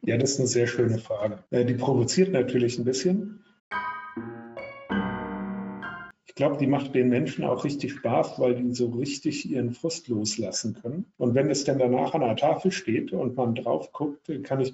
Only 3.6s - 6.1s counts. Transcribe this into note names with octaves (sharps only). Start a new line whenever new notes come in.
B5 C6 D#6 G6 A#6 C#7
A#2
C#5 C#7
B1 G2 A#3 F#6 G6 F#7
C6 F6 G6